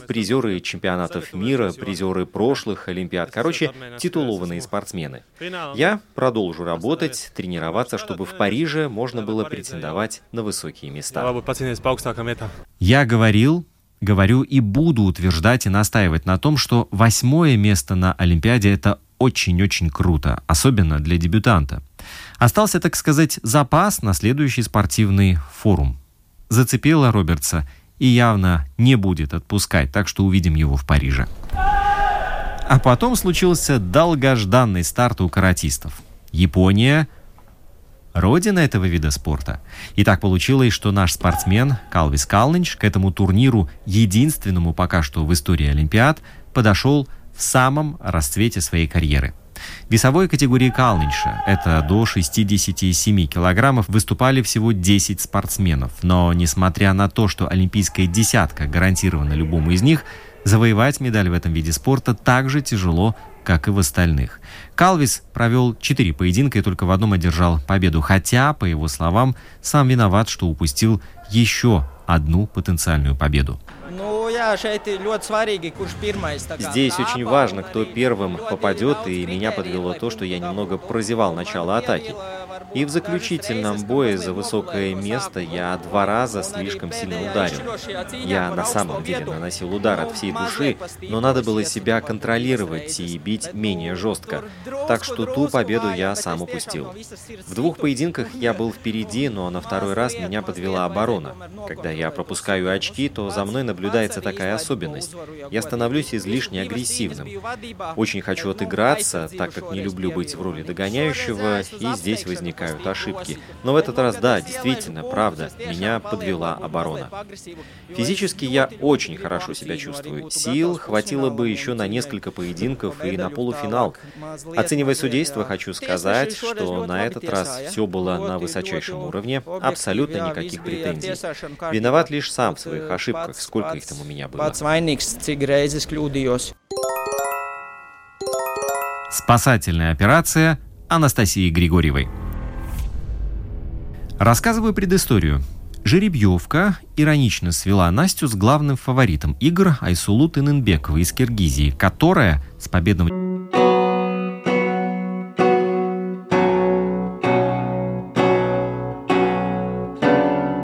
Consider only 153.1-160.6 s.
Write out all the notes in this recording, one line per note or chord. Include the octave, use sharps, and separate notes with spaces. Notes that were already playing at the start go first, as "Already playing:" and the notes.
Already playing: F#3
F#3 B3 F#4
F#3 B3 F#4
F#3 B3 F#4
B1 B2 F#3 C#4 F#4
B1 B2 F#3 C#4 F#4
B1 B2 F#3 C#4 F#4
B1 B2 F#3 C#4 F#4
D2 C#3 F#3 B3 D4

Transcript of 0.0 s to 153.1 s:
призеры чемпионатов мира, призеры прошлых Олимпиад, короче, титулованные спортсмены. Я продолжу работать, тренироваться, чтобы в Париже можно было претендовать на высокие места. Я говорил, говорю и буду утверждать и настаивать на том, что восьмое место на Олимпиаде– это очень-очень круто, особенно для дебютанта. Остался, так сказать, запас на следующий спортивный форум зацепила Робертса и явно не будет отпускать, так что увидим его в Париже. А потом случился долгожданный старт у каратистов. Япония– родина этого вида спорта. И так получилось, что наш спортсмен Калвис Калнич к этому турниру, единственному пока что в истории Олимпиад, подошел в самом расцвете своей карьеры– весовой категории Калнинша, это до 67 килограммов, выступали всего 10 спортсменов. Но несмотря на то, что олимпийская десятка гарантирована любому из них, завоевать медаль в этом виде спорта так же тяжело, как и в остальных. Калвис провел четыре поединка и только в одном одержал победу, хотя, по его словам, сам виноват, что упустил еще одну потенциальную победу. Здесь очень важно, кто первым попадет, и меня подвело то, что я немного прозевал начало атаки. И в заключительном бое за высокое место я два раза слишком сильно ударил. Я на самом деле наносил удар от всей души, но надо было себя контролировать и бить менее жестко. Так что ту победу я сам упустил. В двух поединках я был впереди, но на второй раз меня подвела оборона. Когда я пропускаю очки, то за мной наблюдается такая особенность. Я становлюсь излишне агрессивным. Очень хочу отыграться, так как не люблю быть в роли догоняющего, и здесь возникают ошибки. Но в этот раз, да, действительно, правда, меня подвела оборона. Физически я очень хорошо себя чувствую. Сил хватило бы еще на несколько поединков и на полуфинал. Оценивая судейство, хочу сказать, что на этот раз все было на высочайшем уровне, абсолютно никаких претензий. Виноват лишь сам в своих ошибках, сколько их там у меня было. Спасательная операция Анастасии Григорьевой. Рассказываю предысторию. Жеребьевка иронично свела Настю с главным фаворитом игр Айсулу Тыненбековой из Киргизии, которая с победного